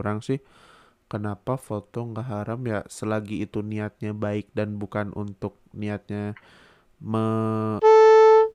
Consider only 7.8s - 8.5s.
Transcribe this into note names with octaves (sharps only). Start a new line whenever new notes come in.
A4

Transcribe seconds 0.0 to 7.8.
orang sih kenapa foto nggak haram ya selagi itu niatnya baik dan bukan untuk niatnya me